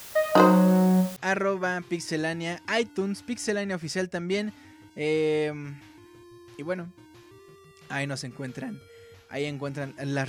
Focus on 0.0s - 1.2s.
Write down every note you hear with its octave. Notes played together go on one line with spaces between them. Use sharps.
D#5
F#3 D#4 F#4 C5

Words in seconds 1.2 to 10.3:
arroba pixelania, iTunes, pixelania oficial también. em, y bueno, ahí nos encuentran. Ahí encuentran las